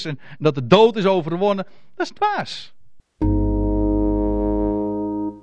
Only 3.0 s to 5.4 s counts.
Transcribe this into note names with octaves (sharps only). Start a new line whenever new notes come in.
G1 G#2 D#4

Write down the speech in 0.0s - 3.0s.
En dat de dood is overwonnen. Dat is dwaas.